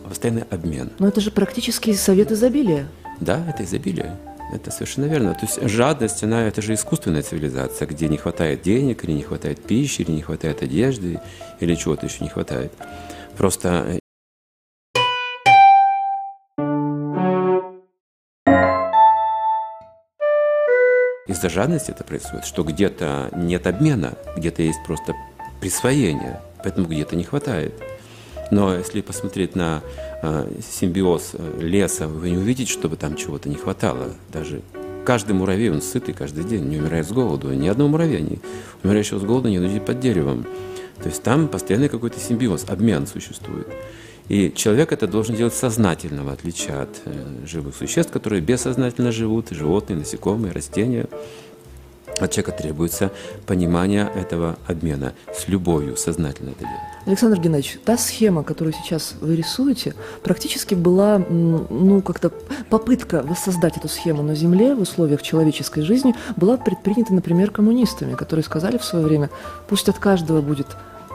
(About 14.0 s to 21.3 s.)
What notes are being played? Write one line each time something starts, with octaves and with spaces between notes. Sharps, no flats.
B4
G5
D3 D4
F#3
F#2 C#4 F5 A#6
E5 C6
A5
D5
B4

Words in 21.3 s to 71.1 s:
из-за жадности это происходит, что где-то нет обмена, где-то есть просто присвоение, поэтому где-то не хватает. Но если посмотреть на э, симбиоз э, леса, вы не увидите, чтобы там чего-то не хватало. Даже каждый муравей, он сытый каждый день, не умирает с голоду. Ни одного муравья, не, умирающего с голоду не найдете под деревом. То есть там постоянный какой-то симбиоз, обмен существует. И человек это должен делать сознательно, в отличие от э, живых существ, которые бессознательно живут, животные, насекомые, растения. От человека требуется понимание этого обмена с любовью, сознательно это делать. Александр Геннадьевич, та схема, которую сейчас вы рисуете, практически была, ну, как-то попытка воссоздать эту схему на Земле в условиях человеческой жизни была предпринята, например, коммунистами, которые сказали в свое время, пусть от каждого будет